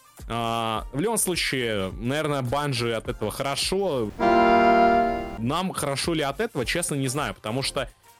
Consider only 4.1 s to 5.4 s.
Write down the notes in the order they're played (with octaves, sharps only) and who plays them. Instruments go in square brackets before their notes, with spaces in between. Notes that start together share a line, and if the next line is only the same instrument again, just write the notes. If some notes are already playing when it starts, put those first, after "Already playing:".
[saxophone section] G3 A#3 E4 F4 E5 F5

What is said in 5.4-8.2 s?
Нам хорошо ли от этого, честно, не знаю. Потому что